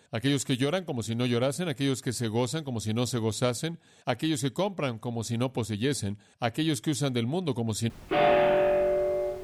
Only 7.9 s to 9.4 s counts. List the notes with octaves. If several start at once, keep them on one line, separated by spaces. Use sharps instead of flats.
F#4 G#4 D5 F5 F#5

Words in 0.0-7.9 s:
Aquellos que lloran como si no llorasen, aquellos que se gozan como si no se gozasen, aquellos que compran como si no poseyesen, aquellos que usan del mundo como si